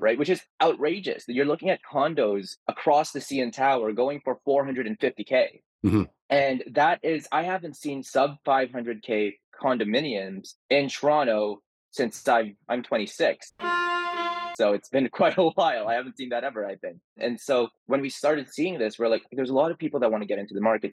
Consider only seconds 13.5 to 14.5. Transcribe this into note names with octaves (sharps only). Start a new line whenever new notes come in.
F4
F4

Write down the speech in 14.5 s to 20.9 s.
So it's been quite a while. I haven't seen that ever, I think. And so when we started seeing this, we're like, there's a lot of people that want to get into the market.